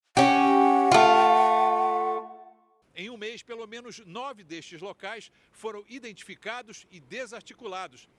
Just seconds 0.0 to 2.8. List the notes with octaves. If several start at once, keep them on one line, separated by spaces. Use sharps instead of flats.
C#4 G4 F#5
A3 F4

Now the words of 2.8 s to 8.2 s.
Em um mês, pelo menos nove destes locais foram identificados e desarticulados.